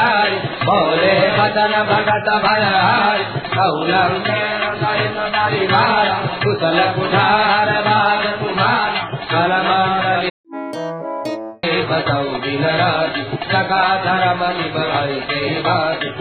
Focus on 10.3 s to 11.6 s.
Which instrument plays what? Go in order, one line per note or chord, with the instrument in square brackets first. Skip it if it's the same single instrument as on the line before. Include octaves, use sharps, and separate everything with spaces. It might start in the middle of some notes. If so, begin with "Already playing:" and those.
[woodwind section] G#3 C#4 E4
[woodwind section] E3 [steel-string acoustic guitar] D#4
[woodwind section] G#3 C#4 E4
[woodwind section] A2 [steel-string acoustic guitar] D#4